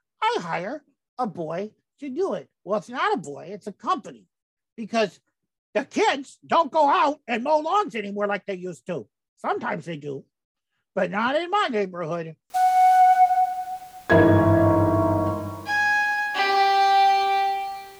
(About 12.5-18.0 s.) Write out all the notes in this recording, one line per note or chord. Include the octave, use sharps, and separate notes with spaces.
F#5
G1 G#2 E3 E4 A#4 G#6
G#5
G4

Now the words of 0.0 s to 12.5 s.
I hire a boy to do it. Well, it's not a boy, it's a company because the kids don't go out and mow lawns anymore like they used to. Sometimes they do, but not in my neighborhood,